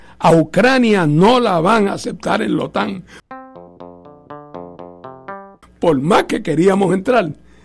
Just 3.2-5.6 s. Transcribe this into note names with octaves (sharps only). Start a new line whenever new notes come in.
C4
F2
F2
D3
D3
F2
F2
C3
G3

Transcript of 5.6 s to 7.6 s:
por más que queríamos entrar